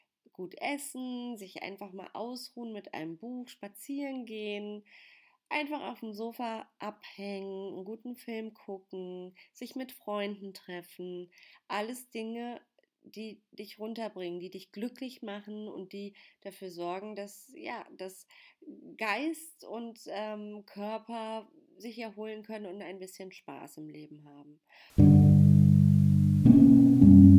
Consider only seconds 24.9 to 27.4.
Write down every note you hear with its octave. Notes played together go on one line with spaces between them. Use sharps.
G2 D3
B2 A#3 B3 C#4
F#2 G3 C#4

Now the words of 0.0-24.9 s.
gut essen, sich einfach mal ausruhen mit einem Buch, spazieren gehen, einfach auf dem Sofa abhängen, einen guten Film gucken, sich mit Freunden treffen, alles Dinge, die dich runterbringen, die dich glücklich machen und die dafür sorgen, dass ja, dass Geist und ähm, Körper sich erholen können und ein bisschen Spaß im Leben haben.